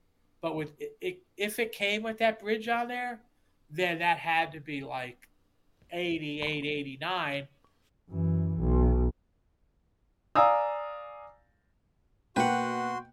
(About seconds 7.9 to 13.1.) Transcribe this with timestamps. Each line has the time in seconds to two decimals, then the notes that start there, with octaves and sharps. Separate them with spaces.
8.09 F#2 E3
8.58 B1
10.35 D5 F5 G#5 A#5 D#6 E6
12.36 B2 A#3 F#4 B4 F#5 G5 C6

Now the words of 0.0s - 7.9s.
but with it, it, if it came with that bridge on there, then that had to be like 88, 89